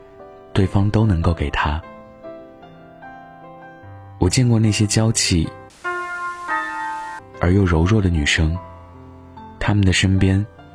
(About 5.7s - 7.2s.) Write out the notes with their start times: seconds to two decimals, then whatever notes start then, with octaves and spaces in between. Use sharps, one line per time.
5.84 F4
6.48 D#4 A5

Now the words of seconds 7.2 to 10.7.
而又柔弱的女生，她们的身边